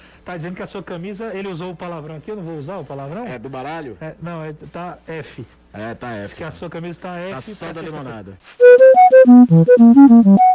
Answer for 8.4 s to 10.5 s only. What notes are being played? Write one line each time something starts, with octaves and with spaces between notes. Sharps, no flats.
B4
C5
F#5
C5
B3
E3
B4
A#3
C#4
A#3
G3
F#5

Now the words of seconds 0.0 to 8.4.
Tá dizendo que a sua camisa, ele usou o palavrão aqui, eu não vou usar o palavrão? É do baralho? É, não, é, tá F. É, tá F. Que a sua camisa tá F. Tá só da limonada.